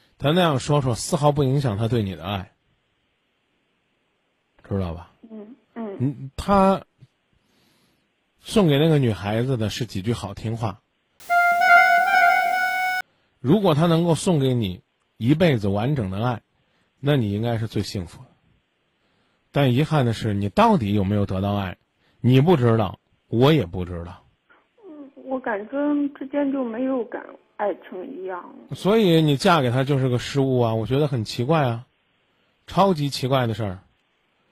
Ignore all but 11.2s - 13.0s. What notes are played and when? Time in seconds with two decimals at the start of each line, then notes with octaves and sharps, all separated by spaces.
11.30 F5
11.60 F#5
11.68 F5
11.76 F#5
12.07 G5
12.13 F#5
12.21 F5
12.28 F#5
12.52 F#5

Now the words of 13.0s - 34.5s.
如果他能够送给你一辈子完整的爱，那你应该是最幸福的。但遗憾的是，你到底有没有得到爱，你不知道，我也不知道。嗯，我感觉之间就没有感爱情一样。所以你嫁给他就是个失误啊！我觉得很奇怪啊。超级奇怪的事儿，